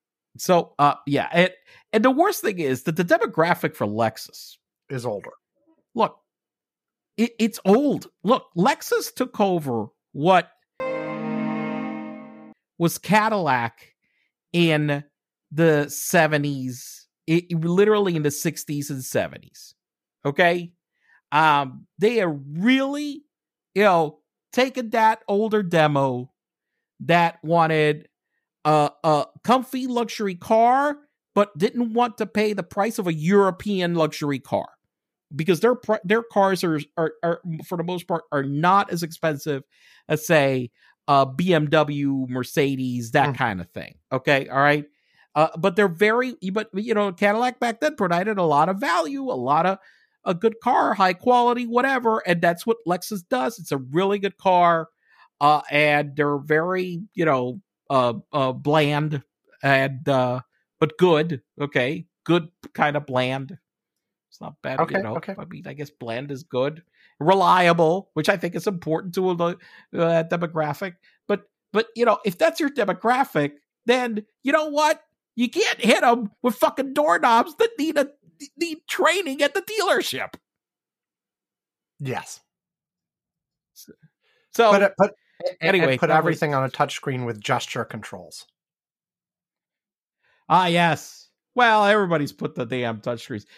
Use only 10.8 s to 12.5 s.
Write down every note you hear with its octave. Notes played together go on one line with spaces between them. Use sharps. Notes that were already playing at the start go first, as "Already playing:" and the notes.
Already playing: D#3 A3 C4 D#4 C5